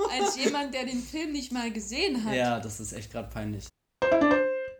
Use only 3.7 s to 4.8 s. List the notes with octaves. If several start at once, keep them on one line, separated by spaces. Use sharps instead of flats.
C5
E4
D4
C5